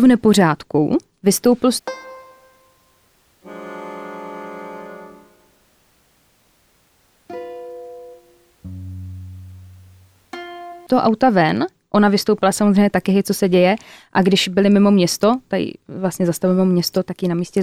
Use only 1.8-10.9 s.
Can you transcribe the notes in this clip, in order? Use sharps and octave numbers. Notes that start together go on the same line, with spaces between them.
C5
F3 F#3 G#3 D4
F4 B4
F#2
F4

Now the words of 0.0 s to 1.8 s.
v nepořádku. Vystoupil z